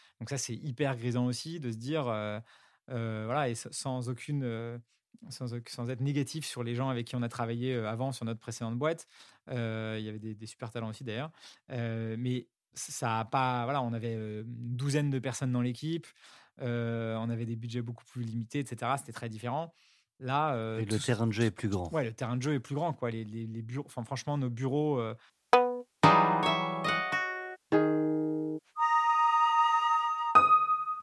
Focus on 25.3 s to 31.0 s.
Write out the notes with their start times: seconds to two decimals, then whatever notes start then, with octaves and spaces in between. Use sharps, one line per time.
25.53 B3
26.03 E3 F#3 G3 D#4 F4 G#4
26.43 C#5 E5
26.84 D#5 F5 F#5
27.12 F#4
27.72 D#3 G#4
28.77 A#5 D#6
30.35 D#6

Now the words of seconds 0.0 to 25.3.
Donc ça, c'est hyper grisant aussi de se dire, voilà, et sans aucune... sans, être négatif sur les gens avec qui on a travaillé euh, avant sur notre précédente boîte. Euh, il y avait des, super talents aussi d'ailleurs. Euh, mais ça a pas. Voilà, on avait une douzaine de personnes dans l'équipe. On avait des budgets beaucoup plus limités, etc. C'était très différent. Là, euh, Et le tout- terrain de jeu est plus grand. Ouais, le terrain de jeu est plus grand, quoi. Les, les, les bureaux, enfin, franchement, nos bureaux, euh,